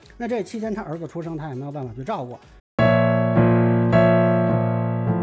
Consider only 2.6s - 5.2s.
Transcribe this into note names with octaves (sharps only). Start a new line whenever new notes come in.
A#2 F3 C#5 E5
A#2 F3
A#2 F3 C#5 E5
A#2 F3
A2 F3